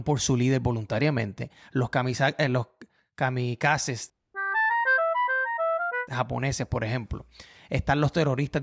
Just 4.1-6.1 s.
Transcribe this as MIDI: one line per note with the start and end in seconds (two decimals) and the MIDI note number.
4.36 4.49 67
4.54 4.69 81
4.70 4.86 82
4.86 4.93 72
4.98 5.14 76
5.15 5.24 83
5.28 5.42 72
5.45 5.54 82
5.58 5.77 76
5.79 5.89 77
5.92 6.01 71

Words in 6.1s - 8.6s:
japoneses, por ejemplo. Están los terroristas